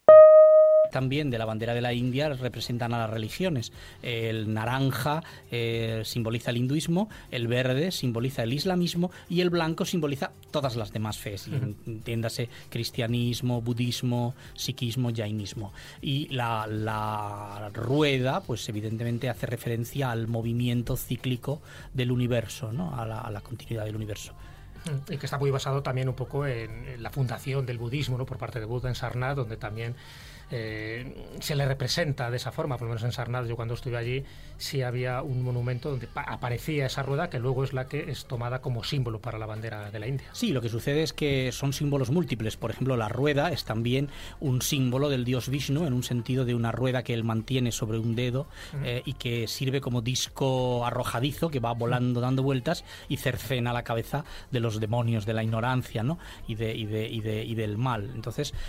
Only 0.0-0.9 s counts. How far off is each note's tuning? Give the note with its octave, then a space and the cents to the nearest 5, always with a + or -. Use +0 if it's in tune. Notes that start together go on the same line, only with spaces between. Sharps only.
D#5 +0